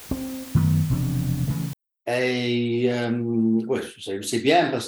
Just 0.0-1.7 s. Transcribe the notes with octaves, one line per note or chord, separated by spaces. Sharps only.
C4
F#2 D#3 A3 B3
E1 C3 F3 D4
C#3 E3 A3